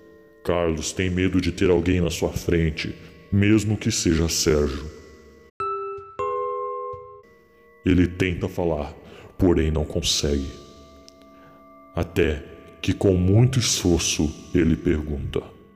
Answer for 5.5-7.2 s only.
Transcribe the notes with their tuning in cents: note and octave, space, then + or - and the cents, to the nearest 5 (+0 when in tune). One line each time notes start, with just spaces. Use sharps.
G4 +20 E6 +0
G#4 -20 B4 +0 C6 +20